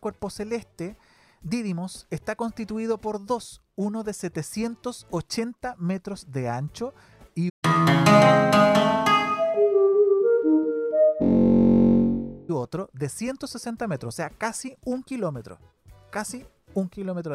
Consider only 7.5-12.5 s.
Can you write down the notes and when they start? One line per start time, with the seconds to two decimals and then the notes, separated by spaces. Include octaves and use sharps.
7.64 E2
7.87 C#3
8.06 G#3
8.22 C4
8.53 G#3
8.75 A3
9.06 G#4
9.38 E5
9.55 G#4
9.71 G4
9.94 G#4
10.06 G4
10.22 A#4
10.43 D#4
10.64 A#4
10.92 D#5
11.20 F#1